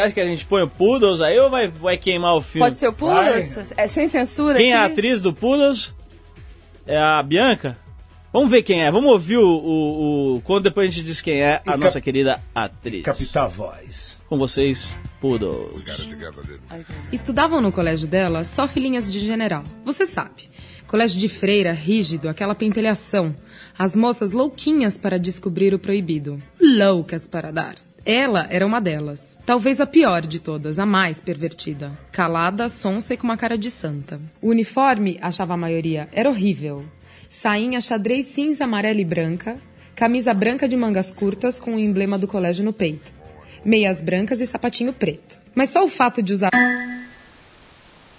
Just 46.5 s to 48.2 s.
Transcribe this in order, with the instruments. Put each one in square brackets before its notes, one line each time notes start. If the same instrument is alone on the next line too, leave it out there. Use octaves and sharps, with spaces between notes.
[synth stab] B3 G#6 A6 B6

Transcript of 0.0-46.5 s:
acha que a gente põe o Poodles aí ou vai, vai queimar o filme? Pode ser o Poodles? É sem censura Quem é a aqui? atriz do Poodles? É a Bianca? Vamos ver quem é. Vamos ouvir o, o, o conto, depois a gente diz quem é a E cap- nossa querida atriz. Captar a voz. Com vocês, Poodles. Estudavam no colégio dela só filhinhas de general. Você sabe. Colégio de freira, rígido, aquela pentelhação. As moças louquinhas para descobrir o proibido. Loucas para dar. Ela era uma delas. Talvez a pior de todas, a mais pervertida. Calada, sonsa e com uma cara de santa. O uniforme, achava a maioria, era horrível. Sainha xadrez cinza, amarela e branca. Camisa branca de mangas curtas com o emblema do colégio no peito. meias brancas e sapatinho preto. Mas só o fato de usar